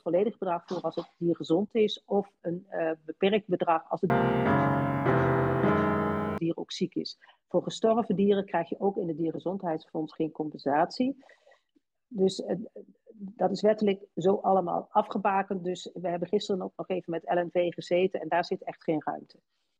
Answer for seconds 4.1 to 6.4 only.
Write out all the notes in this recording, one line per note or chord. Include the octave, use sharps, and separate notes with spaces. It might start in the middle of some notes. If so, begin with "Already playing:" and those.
Already playing: C#2 C3 F3 A#3
G#1 F#2 C#3
F1 E2 C3
F#2 D#3 G#3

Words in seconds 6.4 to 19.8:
dier ook ziek is. Voor gestorven dieren krijg je ook in het Diergezondheidsfonds geen compensatie. Dus dat is wettelijk zo allemaal afgebakend. Dus we hebben gisteren ook nog even met LNV gezeten en daar zit echt geen ruimte.